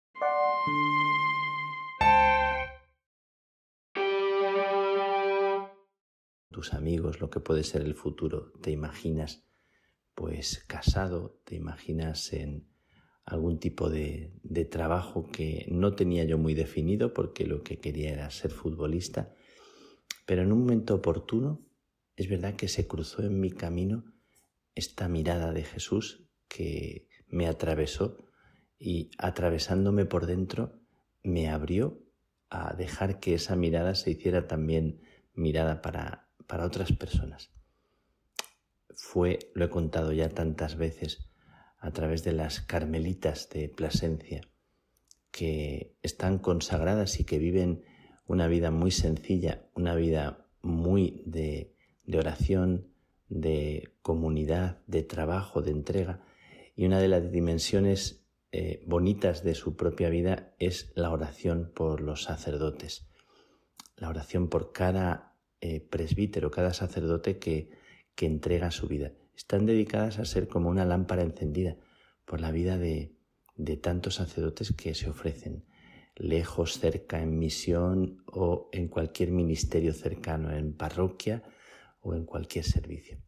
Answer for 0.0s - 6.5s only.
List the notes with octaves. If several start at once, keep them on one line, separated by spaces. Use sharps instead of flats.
D5 F#5 C6
D3
C#2 C5 G5 A5 C#7
G3 G4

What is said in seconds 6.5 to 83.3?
tus amigos lo que puede ser el futuro, te imaginas pues casado, te imaginas en algún tipo de, trabajo que no tenía yo muy definido porque lo que quería era ser futbolista, pero en un momento oportuno es verdad que se cruzó en mi camino esta mirada de Jesús que me atravesó y atravesándome por dentro me abrió a dejar que esa mirada se hiciera también mirada para, para otras personas. Fue, lo he contado ya tantas veces, a través de las carmelitas de Plasencia, que están consagradas y que viven una vida muy sencilla, una vida muy de, oración, de comunidad, de trabajo, de entrega. Y una de las dimensiones eh, bonitas de su propia vida es la oración por los sacerdotes, la oración por cada eh, presbítero, cada sacerdote que, que entrega su vida. Están dedicadas a ser como una lámpara encendida por la vida de, de tantos sacerdotes que se ofrecen lejos, cerca, en misión o en cualquier ministerio cercano, en parroquia o en cualquier servicio.